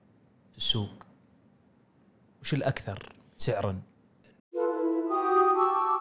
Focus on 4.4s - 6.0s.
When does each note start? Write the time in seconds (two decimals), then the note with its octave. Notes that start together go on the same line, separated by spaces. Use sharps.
4.53 F4 A4 B4
4.71 E4
5.09 F#4 G4 G5 D#6
5.55 A5 C#6 D6 E6